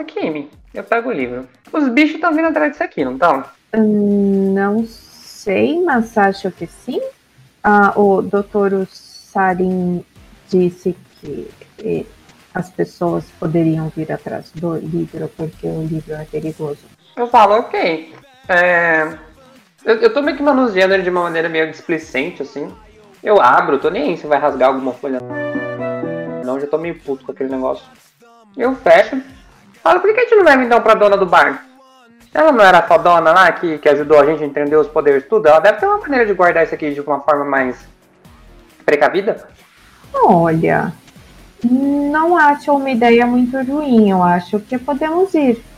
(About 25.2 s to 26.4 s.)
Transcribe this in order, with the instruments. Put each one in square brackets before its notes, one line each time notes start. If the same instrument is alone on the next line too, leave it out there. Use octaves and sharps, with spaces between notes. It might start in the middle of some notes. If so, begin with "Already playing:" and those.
Already playing: [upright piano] B2
[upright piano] D4 [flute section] D5
[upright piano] B2
[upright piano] B3 [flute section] E5
[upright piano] E3 [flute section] D5
[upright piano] B3 [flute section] E5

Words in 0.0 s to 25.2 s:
Kimi, eu pego o livro. Os bichos estão vindo atrás disso aqui, não estão? Não sei, mas acho que sim. Ah, o doutor Sarin disse que as pessoas poderiam vir atrás do livro porque o livro é perigoso. Eu falo, ok. É, eu, eu tô meio que manuseando ele de uma maneira meio displicente, assim. Eu abro, tô nem aí se vai rasgar alguma folha